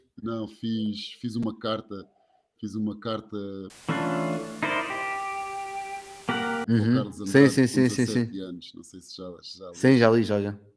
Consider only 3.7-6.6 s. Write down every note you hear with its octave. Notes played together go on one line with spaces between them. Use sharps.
E3 A3 C#4 D4 F4
D#4 E4 A#4 C5 D5
G4
A#3 G4 A#4 F#5